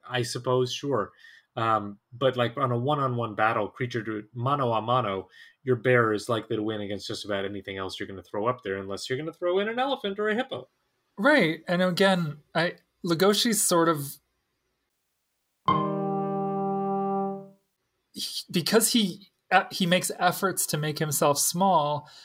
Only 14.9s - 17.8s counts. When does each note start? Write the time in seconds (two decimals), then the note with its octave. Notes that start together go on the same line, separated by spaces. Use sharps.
15.68 D#3 G3 C6